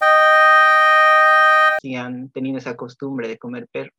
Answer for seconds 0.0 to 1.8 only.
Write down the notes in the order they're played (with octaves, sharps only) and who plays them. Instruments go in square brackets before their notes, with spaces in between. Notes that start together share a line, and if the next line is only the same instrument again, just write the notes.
[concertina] D#5 G5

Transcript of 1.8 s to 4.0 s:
sigan teniendo esa costumbre de comer perro.